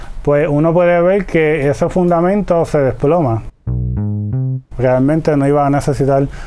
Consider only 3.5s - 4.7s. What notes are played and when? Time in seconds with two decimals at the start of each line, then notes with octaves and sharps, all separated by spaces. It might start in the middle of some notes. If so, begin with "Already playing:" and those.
3.67 B1
3.97 G#2
4.33 C3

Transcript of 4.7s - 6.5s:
Realmente no iba a necesitar